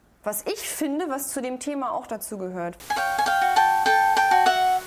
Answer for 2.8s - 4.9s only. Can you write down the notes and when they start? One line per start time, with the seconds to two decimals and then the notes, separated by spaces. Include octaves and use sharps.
2.90 G#5
2.96 C#5 F5 G5
3.18 G#5
3.26 F5 G5
3.42 F#4
3.56 G5 A5
3.86 A4 G5 A5
4.17 G5 A5
4.31 F#4
4.46 E5 F#5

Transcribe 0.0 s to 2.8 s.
was ich finde, was zu dem Thema auch dazu gehört.